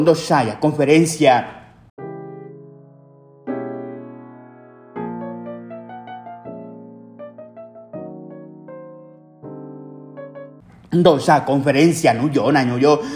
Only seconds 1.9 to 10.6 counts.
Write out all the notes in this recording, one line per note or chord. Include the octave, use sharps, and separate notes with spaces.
C#3 E3 G#3 G4
B2 G#3 C#4 E4 G4
A#2 F3 A#3 G#4
C#5
D5
E5
F#5
F#5
F5
A#2 F3 G#3 C#4 E5
D5
D#5
E5
E5
D#3 F#3 A#3 C#4 D#5
C#5
C5
D3 G3 C4 D#4
C#5
C#5